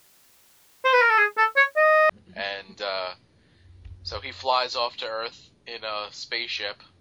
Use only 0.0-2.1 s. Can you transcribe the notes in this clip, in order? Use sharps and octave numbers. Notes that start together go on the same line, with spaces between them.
C5
B4
A#4
A4
G#4
A4
C#5
D#5